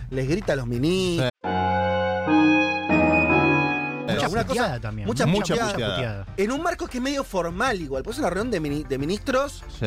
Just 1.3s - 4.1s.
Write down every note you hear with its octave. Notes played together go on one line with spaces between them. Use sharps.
F#2 C5 F#5
D#3 D#4 G#5
G#1 E2 B3 C#4 D#4 A#6 D#7
D3 E4 F#4 G#5